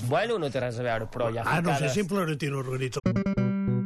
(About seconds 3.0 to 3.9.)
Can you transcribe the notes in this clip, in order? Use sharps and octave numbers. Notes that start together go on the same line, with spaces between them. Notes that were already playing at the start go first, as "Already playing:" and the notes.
A#2 F#3
G3
G3
B2 G3
B2